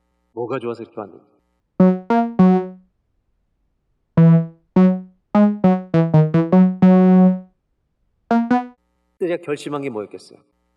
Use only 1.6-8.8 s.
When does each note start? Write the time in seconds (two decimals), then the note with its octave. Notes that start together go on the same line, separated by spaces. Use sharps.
1.80 F#3
2.10 A#3
2.39 F#3
4.17 E3
4.76 F#3
5.35 G#3
5.64 F#3
5.94 E3
6.14 D#3
6.34 E3
6.52 F#3
6.82 F#3
8.31 A#3
8.51 B3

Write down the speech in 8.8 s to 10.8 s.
그때 제가 결심한 게 뭐였겠어요?